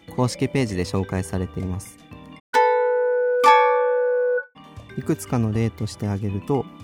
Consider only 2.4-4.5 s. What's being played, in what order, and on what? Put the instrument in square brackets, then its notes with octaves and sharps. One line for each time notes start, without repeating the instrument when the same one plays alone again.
[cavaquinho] A4 B5 [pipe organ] B4
[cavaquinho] C#5 A5 D6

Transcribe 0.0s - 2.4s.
公式ページで紹介されています。